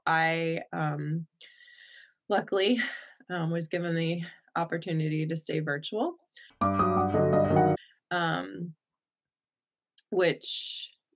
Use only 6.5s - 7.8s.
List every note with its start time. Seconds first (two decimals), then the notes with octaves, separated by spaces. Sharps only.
6.61 G2 D6
6.79 F#3 D#6
6.96 G2 F#5
7.14 D3 F#3 D#5
7.33 G2 D#5
7.44 D#5
7.50 D#3 F#3
7.56 F#5